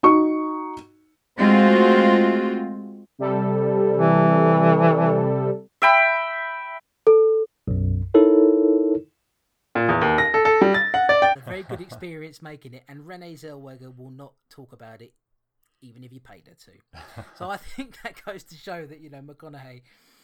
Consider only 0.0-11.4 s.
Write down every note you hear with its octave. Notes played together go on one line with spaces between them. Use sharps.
D#4 F#4 C#6
G#3 A3 C4 F4 F#4
C3 G3 A4
E3
E5 G5 B5
A4
B1 F#2
D#4 E4 A4 A#4 C#5
A#2
E2
D#2
A#6
A4
A4
G3
A6
F#5
D5
G5